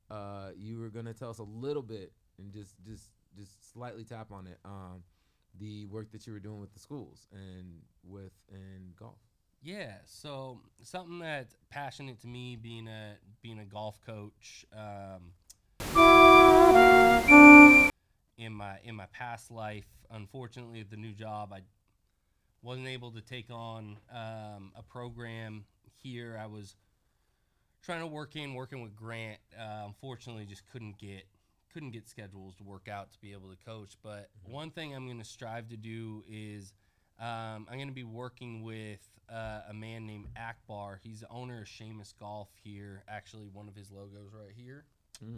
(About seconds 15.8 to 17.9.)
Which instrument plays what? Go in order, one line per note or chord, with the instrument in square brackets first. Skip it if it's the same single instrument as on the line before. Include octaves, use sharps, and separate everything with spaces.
[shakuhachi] E4 [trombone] F#4 [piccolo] D6
[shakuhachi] A#3 [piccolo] F5
[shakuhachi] C4 [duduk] D4 [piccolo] D7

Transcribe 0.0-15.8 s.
Uh, you were gonna tell us a little bit and just just just slightly tap on it. Um, the work that you were doing with the schools and with in golf. Yeah, so something that's passionate to me, being a being a golf coach, um,